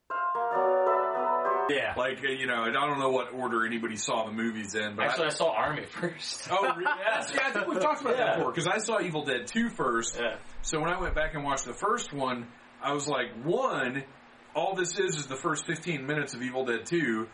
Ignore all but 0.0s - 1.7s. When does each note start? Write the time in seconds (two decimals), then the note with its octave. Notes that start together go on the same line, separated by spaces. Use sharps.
0.10 C5 F5
0.35 A#3
0.51 F#3 B3 D5 F5
0.86 A4 B4 D5 E5
1.15 B3 B4 A#5
1.45 G4 C5 F#5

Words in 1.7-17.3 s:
Yeah. Like, uh, you know, and I don't know what order anybody saw the movies in, but Actually, I saw Army first. Oh, really? yeah. I think we've talked about that before because I saw Evil Dead 2 first. Yeah. So when I went back and watched the first one, I was like, one, all this is is the first 15 minutes of Evil Dead 2.